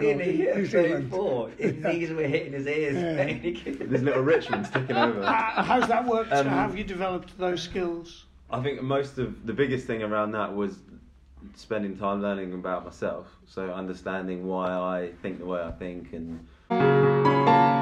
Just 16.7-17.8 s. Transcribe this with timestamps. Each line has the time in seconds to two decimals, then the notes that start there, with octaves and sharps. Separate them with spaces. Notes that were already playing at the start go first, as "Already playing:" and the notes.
Already playing: F#3 A#3
16.80 C#3
17.03 C#3
17.25 C#4 B5
17.47 A#3 A5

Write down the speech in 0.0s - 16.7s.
did he hit New Zealand. His Yeah. knees were hitting his ears. Yeah. There's little Richmond sticking over. Uh, How's that worked? Um, How have you developed those skills? I think most of the biggest thing around that was spending time learning about myself. So understanding why I think the way I think and